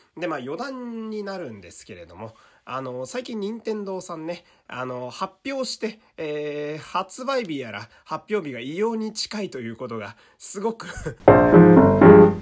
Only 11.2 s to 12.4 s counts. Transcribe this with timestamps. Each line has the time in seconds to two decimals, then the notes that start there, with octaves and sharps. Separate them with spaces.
11.28 A#1 C5
11.52 G#2 F3
11.77 G1
12.01 G2 F3 G#3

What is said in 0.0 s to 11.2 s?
で、まあ、余談になるんですけれども、あの、最近任天堂さんね、あの、発表して、えー、発売日やら発表日が異様に近いということがすごく